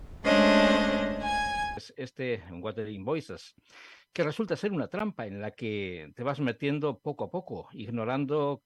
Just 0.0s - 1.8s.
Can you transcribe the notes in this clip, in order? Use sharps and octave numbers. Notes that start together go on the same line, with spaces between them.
G#3 A3 C#4 D4 C5 D#5
G#5 G#6